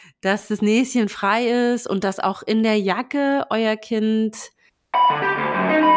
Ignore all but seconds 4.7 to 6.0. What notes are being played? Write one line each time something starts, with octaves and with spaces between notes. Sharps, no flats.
B5
D3
G4
D2
F#2
D#4
B5